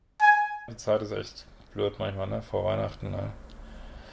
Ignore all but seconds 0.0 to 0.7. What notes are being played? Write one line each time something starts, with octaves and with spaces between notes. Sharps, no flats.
G#5